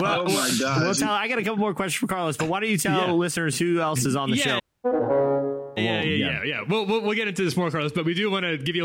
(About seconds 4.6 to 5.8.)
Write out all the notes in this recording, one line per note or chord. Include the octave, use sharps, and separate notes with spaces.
B3
D#3
A#2
C#3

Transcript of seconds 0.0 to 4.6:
Well, oh my god. Well, tell. I got a couple more questions for Carlos, but why don't you tell yeah. listeners who else is on the yeah, show?